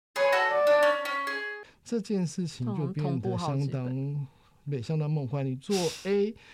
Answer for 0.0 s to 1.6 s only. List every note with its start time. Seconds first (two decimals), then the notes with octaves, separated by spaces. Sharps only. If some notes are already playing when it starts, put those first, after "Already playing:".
0.16 G#4 B4 C#5
0.32 F#4 A4
0.50 D5
0.67 D4
0.83 C#4
1.05 C#4
1.27 G#4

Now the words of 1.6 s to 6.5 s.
这件事情就变得相当对，相当梦幻。你做 A